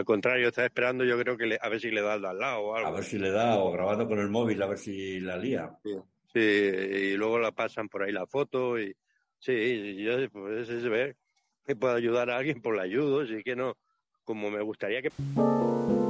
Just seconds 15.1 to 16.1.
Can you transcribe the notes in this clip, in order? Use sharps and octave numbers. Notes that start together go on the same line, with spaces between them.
C#3
A#3 C4 G#4 A4 D5 D#5
F4 A#4 B4
G#3 B3 F4 A4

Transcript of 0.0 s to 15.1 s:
contrario, está esperando, yo creo que a ver si le da al lado o algo. A ver si le da, o grabando con el móvil, a ver si la lía. Sí, y luego la pasan por ahí la foto y sí, yo pues es ver que puedo ayudar a alguien, por pues la ayudo, sí que no, como me gustaría que